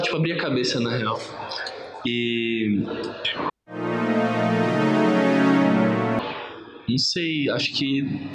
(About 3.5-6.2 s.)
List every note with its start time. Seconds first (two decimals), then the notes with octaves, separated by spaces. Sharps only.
3.66 A#2 F3 A3 D#4
4.12 D#4
4.58 C#3 F#3 A3 D#4
5.05 C#4
5.51 A#2 F#3 A3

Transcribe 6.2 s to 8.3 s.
Não sei, acho que